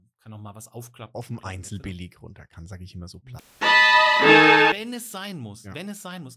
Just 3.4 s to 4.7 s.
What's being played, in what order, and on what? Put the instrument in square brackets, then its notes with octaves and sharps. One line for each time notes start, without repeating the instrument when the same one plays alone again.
[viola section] D#5 A5 B5
D#3 D#4 A4 G#5 A5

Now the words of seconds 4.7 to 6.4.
Wenn es sein muss, Ja. wenn es sein muss.